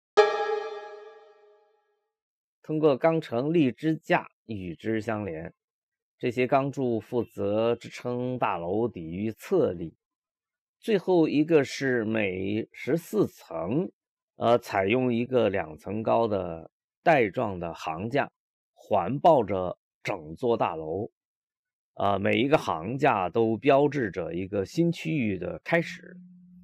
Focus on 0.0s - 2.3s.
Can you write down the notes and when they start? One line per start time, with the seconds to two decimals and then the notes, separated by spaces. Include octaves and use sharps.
0.17 G#4 A4 D#5 G#5 D6